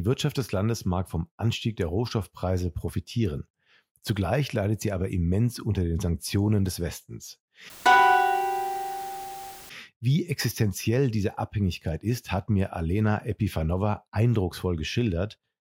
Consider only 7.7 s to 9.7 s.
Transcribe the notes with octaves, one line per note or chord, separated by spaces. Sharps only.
F#4 G4 F#5 B5